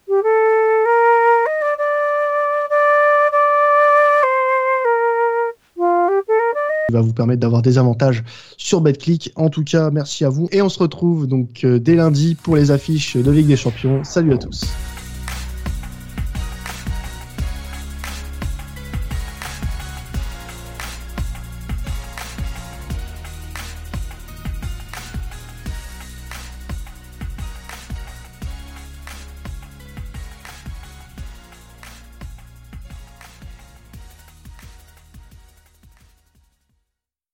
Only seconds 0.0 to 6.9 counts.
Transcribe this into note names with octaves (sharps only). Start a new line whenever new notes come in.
G4
A4
A#4
D#5
D5
D5
D5
D5
C5
A#4
F4
G4
A4
A#4
D5
D#5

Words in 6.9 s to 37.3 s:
va vous permettre d'avoir des avantages sur BetClick. En tout cas, merci à vous et on se retrouve donc euh, dès lundi pour les affiches de Ligue des Champions. Salut à tous.